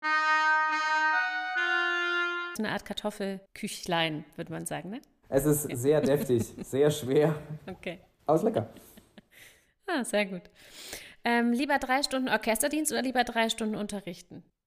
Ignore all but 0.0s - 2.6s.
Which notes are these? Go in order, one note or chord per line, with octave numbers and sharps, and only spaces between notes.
D#4
D#4
F#5
F4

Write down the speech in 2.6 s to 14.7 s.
so eine Art Kartoffelküchlein, würde man sagen, ne? Es ist okay. sehr deftig, sehr schwer. Okay. Aber ist lecker. Ah, sehr gut. Ähm, lieber drei Stunden Orchesterdienst oder lieber drei Stunden unterrichten?